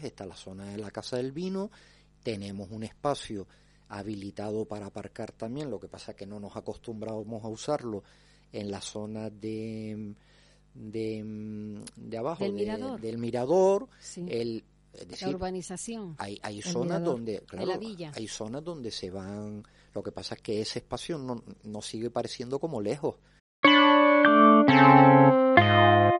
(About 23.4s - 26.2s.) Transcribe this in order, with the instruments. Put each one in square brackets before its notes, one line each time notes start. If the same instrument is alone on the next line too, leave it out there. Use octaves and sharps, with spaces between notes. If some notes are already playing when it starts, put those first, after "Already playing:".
[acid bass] D4 [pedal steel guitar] C#5 B5
[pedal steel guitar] A3 D6 G6
[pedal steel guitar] C#3 C#4 A4 [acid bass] C4
[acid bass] G#2 [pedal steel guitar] F4 D#5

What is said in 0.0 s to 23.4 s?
está la zona de la Casa del Vino, tenemos un espacio habilitado para aparcar también, lo que pasa es que no nos acostumbramos a usarlo en la zona de de, de abajo del mirador, del mirador el, la urbanización. Hay, hay zonas donde, claro, hay zonas donde se van. Lo que pasa es que ese espacio no, no sigue pareciendo como lejos